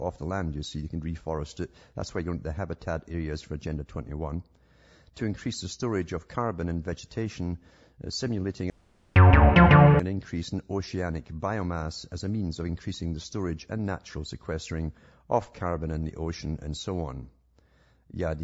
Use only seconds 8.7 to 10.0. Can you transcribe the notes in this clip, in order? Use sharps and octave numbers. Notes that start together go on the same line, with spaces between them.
F#2
D2
F3
D3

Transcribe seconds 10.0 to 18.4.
an increase in oceanic biomass as a means of increasing the storage and natural sequestering of carbon in the ocean and so on. Yada,